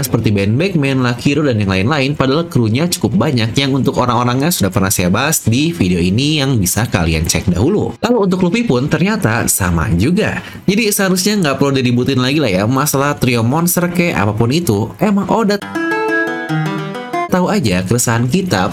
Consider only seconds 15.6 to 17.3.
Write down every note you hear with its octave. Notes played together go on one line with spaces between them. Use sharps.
G2
E4
A4
E4
B3
D#3
G3
G3
B3
F4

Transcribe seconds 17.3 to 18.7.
tahu aja keresahan kita